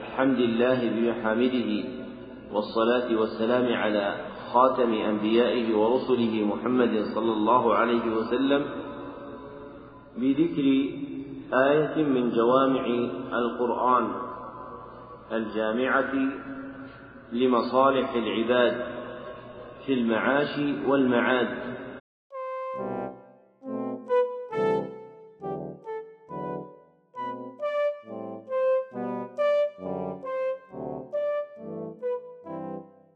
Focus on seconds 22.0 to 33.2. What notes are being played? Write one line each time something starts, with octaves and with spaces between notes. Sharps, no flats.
C5
C2 B2 G3
B2 A3 C4
B4
D2 C3 E3 G3 A4
E2 D3 F#3 G4
A4
E2 D3 F#3 B4
B2 A3 C4 B4
D5
A2 G3 C4
C5
B2 G3 B3
D5
F#2 D3 G3
C5
D2 C3 F#3
D5
G2 E3 A3
B4
G2 E3 G3 C4 E4